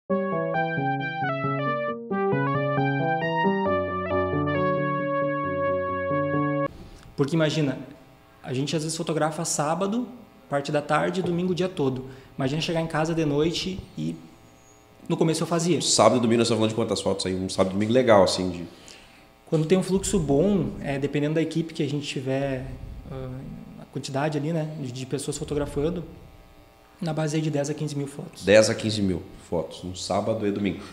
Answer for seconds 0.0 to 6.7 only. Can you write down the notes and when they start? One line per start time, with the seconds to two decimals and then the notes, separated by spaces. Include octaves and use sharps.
0.10 G3 C#5
0.32 E3
0.54 E3 G5
0.77 C#3
0.99 E3 G5
1.21 C#3 F#5
1.29 E5
1.44 C#3
1.59 D5
1.66 A#3
1.88 A#3
2.10 G3 G4
2.32 C#3 B4
2.47 C#5
2.54 C#3 D5
2.77 C#3 G5
3.00 E3
3.21 E3 A#5
3.44 G3
3.66 F#2 D5
3.88 F#3
4.06 E5
4.10 F#2 D5
4.33 D3
4.46 D5
4.55 F#3 C#5
4.77 D3
4.99 D3
5.21 D3
5.44 F#2
5.66 F#2
5.88 F#2
6.10 D3
6.33 D3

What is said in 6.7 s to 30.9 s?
Porque imagina, a gente às vezes fotografa sábado, parte da tarde, domingo o dia todo. Imagina chegar em casa de noite e no começo eu fazia. Sábado e domingo nós estamos falando de quantas fotos aí? Um sábado e domingo legal, assim, de... Quando tem um fluxo bom, é, dependendo da equipe que a gente tiver, uh, a quantidade ali, né, de pessoas fotografando, na base de 10 a 15 mil fotos. 10 a 15 mil fotos, no sábado e domingo.